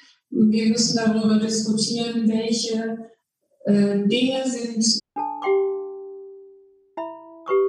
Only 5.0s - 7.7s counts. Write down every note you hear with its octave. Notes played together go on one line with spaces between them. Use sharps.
D4 A4 A5
G4 F5 G5 C6 D6
E4 E5 B5
G4 B4 C#6 D#6